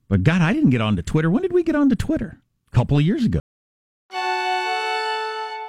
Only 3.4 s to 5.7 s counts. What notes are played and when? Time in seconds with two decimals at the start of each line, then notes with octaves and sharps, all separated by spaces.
4.13 F#4 F#5 A5
4.67 A4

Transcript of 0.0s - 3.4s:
But God, I didn't get onto Twitter. When did we get onto Twitter? A couple of years ago.